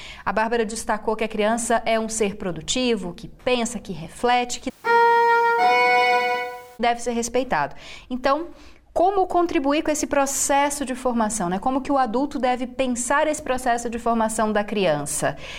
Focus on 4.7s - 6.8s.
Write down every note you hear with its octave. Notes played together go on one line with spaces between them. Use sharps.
A#4
B4 F#5